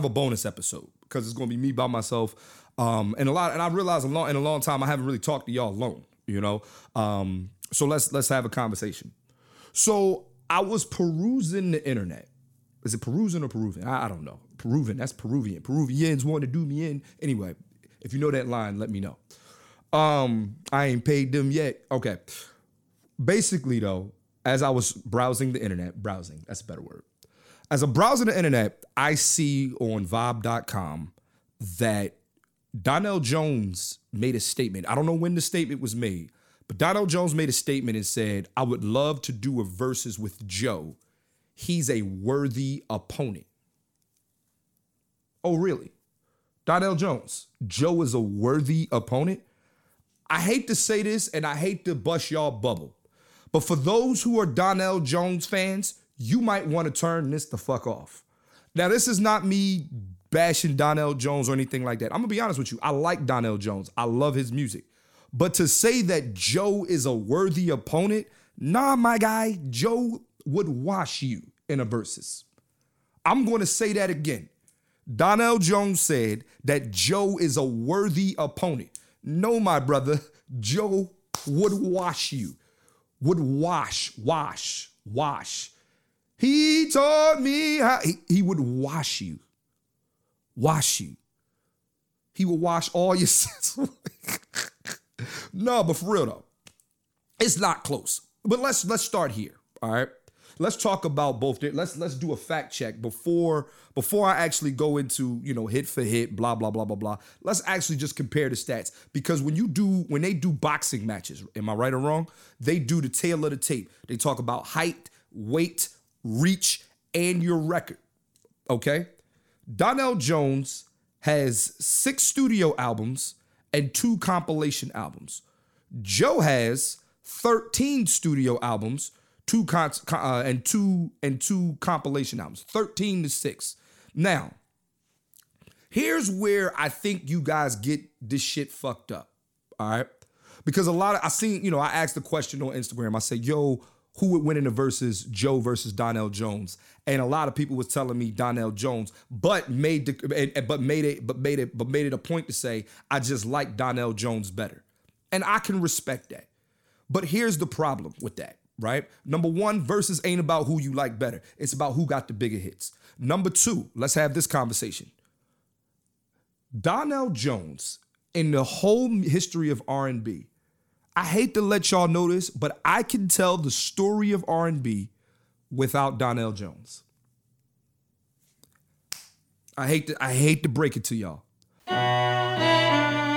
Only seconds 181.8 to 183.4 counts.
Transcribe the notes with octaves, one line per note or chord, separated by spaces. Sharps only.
B2 F#4
B2 E4
D4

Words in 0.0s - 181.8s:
of a bonus episode because it's gonna be me by myself. Um, and a lot, and I realize a long in a long time I haven't really talked to y'all alone, you know. Um, so let's let's have a conversation. So I was perusing the internet. Is it perusing or Peruvian? I, I don't know. Peruvian, that's Peruvian. Peruvians want to do me in. Anyway, if you know that line, let me know. Um, I ain't paid them yet. Okay. Basically, though, as I was browsing the internet, browsing, that's a better word. As I'm browsing the internet, I see on Vibe.com that Donnell Jones made a statement. I don't know when the statement was made, but Donnell Jones made a statement and said, I would love to do a versus with Joe. He's a worthy opponent. Oh, really? Donnell Jones, Joe is a worthy opponent. I hate to say this and I hate to bust y'all bubble, but for those who are Donnell Jones fans, you might want to turn this the fuck off. Now, this is not me bashing Donnell Jones or anything like that. I'm gonna be honest with you. I like Donnell Jones. I love his music. But to say that Joe is a worthy opponent, nah, my guy, Joe would wash you in a versus. I'm going to say that again. Donnell Jones said that Joe is a worthy opponent. No, my brother, Joe would wash you. Would wash, wash, wash. He taught me how he, he would wash you. Wash you. He will wash all your sins. no, but for real though, it's not close. But let's let's start here. All right. Let's talk about both. Let's let's do a fact check before before I actually go into you know hit for hit, blah blah blah blah blah. Let's actually just compare the stats because when you do when they do boxing matches, am I right or wrong? They do the tale of the tape. They talk about height, weight, reach, and your record. Okay, Donnell Jones has six studio albums and two compilation albums. Joe has 13 studio albums, two con- uh, and two and two compilation albums. 13 to 6. Now, here's where I think you guys get this shit fucked up. All right? Because a lot of I seen, you know, I asked the question on Instagram. I said, "Yo, who would win in the versus Joe versus Donnell Jones, and a lot of people was telling me Donnell Jones, but made the but made it but made it but made it a point to say I just like Donnell Jones better, and I can respect that. But here's the problem with that, right? Number one, versus ain't about who you like better. It's about who got the bigger hits. Number two, let's have this conversation. Donnell Jones, in the whole history of R&B, I hate to let y'all know this, but I can tell the story of R&B without Donnell Jones. I hate to I hate to break it to y'all.